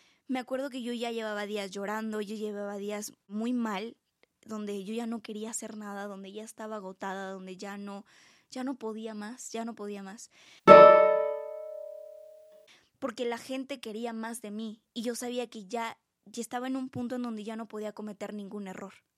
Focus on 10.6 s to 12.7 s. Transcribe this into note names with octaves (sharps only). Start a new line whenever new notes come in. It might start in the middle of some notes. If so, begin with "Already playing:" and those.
A4 D5 D#5 B5